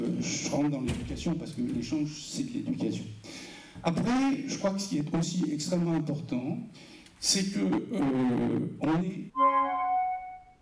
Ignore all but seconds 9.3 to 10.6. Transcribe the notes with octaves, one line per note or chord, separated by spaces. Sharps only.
C#4 C6
F#5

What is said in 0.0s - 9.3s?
je rentre dans l'éducation parce que l'échange, c'est de l'éducation. Après, je crois que ce qui est aussi extrêmement important, c'est que euh, on